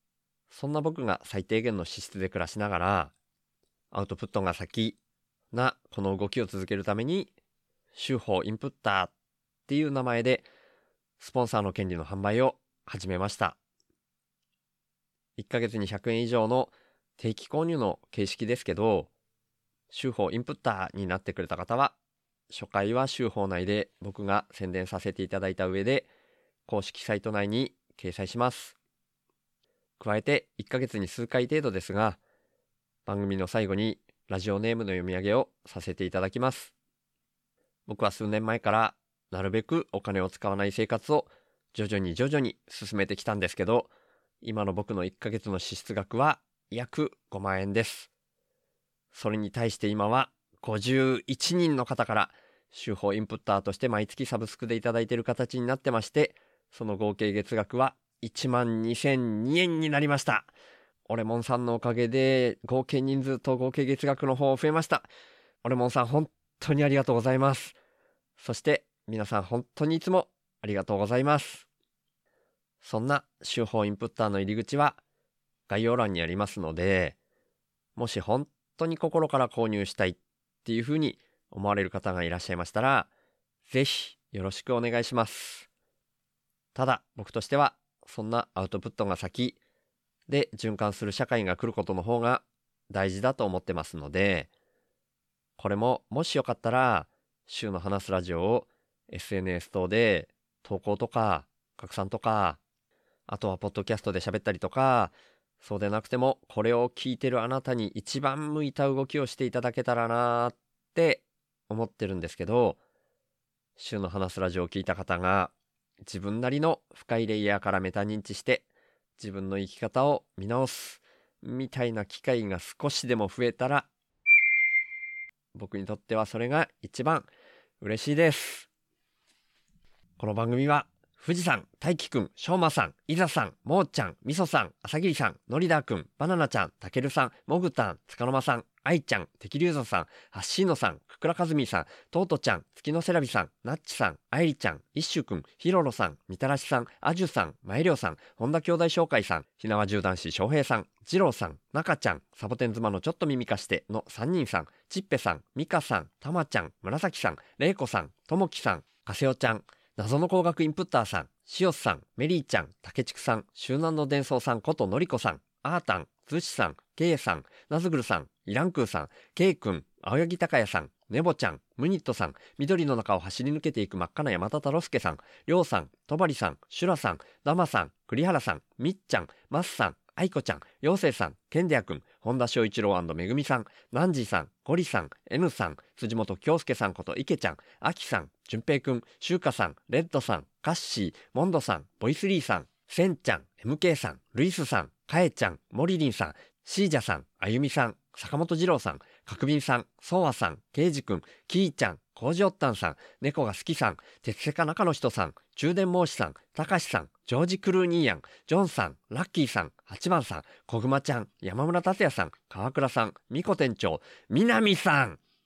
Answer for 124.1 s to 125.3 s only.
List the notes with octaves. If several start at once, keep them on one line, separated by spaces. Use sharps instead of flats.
D7
C7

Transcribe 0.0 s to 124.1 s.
そんな僕が最低限の資質で暮らしながら、アウトプットが先なこの動きを続けるために、手法インプッターっていう名前で、スポンサーの権利の販売を始めました。1ヶ月に100円以上の 定期購入の形式ですけど、手法インプッターになってくれた方は、初回は手法内で僕が宣伝させていただいた上で、公式サイト内に掲載します。加えて1ヶ月に数回程度ですが、番組の最後にラジオネームの読み上げをさせていただきます。僕は数年前からなるべくお金を使わない生活を徐々に徐々に進めてきたんですけど、今の僕の1ヶ月の支出額は 約5万円です。それに対して今は 51人の方から 手法インプッターとして毎月サブスクでいただいている形になってまして、その合計月額は1万2002円になりました。オレモンさんのおかげで合計人数と合計月額の方増えました。オレモンさん本当にありがとうございます。そして皆さん本当にいつもありがとうございます。そんな手法インプッターの入り口は概要欄にありますので、もし本当に心から購入したいっていうふうに思われる方がいらっしゃいましたら、ぜひよろしくお願いします。ただ僕としてはそんなアウトプットが先。で循環する社会が来ることの方が大事だと思ってますので、これももしよかったら、週の話すラジオを SNS 等で 投稿とか拡散とか、あとはポッドキャストで喋ったりとか、そうでなくてもこれを聞いてるあなたに一番向いた動きをしていただけたらなーって思ってるんですけど、週の話すラジオを聞いた方が自分なりの深いレイヤーからメタ認知して自分の生き方を見直すみたいな機会が少しでも増えたら